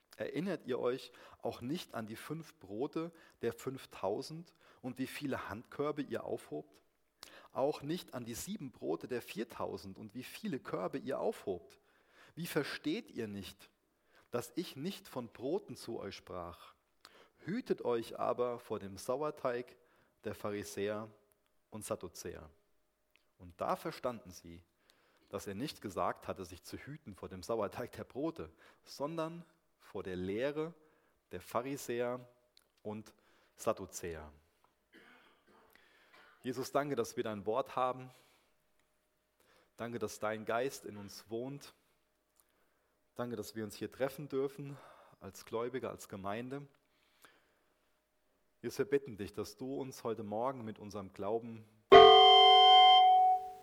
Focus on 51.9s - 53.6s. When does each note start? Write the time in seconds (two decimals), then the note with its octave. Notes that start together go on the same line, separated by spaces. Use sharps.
51.92 G4 A4 F5 F#5 C6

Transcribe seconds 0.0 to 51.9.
Erinnert ihr euch auch nicht an die fünf Brote der 5000 und wie viele Handkörbe ihr aufhobt? Auch nicht an die sieben Brote der 4000 und wie viele Körbe ihr aufhobt? Wie versteht ihr nicht, dass ich nicht von Broten zu euch sprach? Hütet euch aber vor dem Sauerteig der Pharisäer und Sadduzäer. Und da verstanden sie, dass er nicht gesagt hatte, sich zu hüten vor dem Sauerteig der Brote, sondern vor der Lehre der Pharisäer und Sadduzäer. Jesus, danke, dass wir dein Wort haben, Danke, dass dein Geist in uns wohnt. Danke, dass wir uns hier treffen dürfen als Gläubige, als Gemeinde. Jesus, wir bitten dich, dass du uns heute Morgen mit unserem Glauben